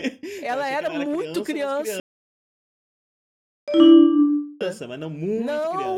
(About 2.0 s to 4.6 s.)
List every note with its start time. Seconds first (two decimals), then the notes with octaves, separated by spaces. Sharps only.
3.68 D5
3.74 E4
3.80 D4